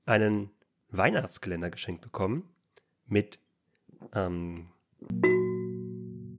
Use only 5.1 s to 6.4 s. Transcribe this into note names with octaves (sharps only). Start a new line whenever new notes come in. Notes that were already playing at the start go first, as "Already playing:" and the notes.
Already playing: A#2 F#3 A#3
F#4